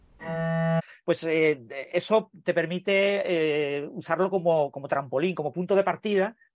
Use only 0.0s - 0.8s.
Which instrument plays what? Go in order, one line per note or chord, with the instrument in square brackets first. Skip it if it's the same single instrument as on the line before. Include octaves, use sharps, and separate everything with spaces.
[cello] E3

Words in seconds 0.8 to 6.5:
pues eh, eso te permite eh, usarlo como, como trampolín, como punto de partida